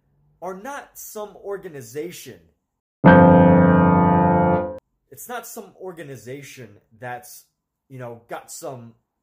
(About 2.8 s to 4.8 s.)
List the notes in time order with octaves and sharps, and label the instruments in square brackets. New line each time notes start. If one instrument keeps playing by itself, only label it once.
[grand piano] G1 F2 G6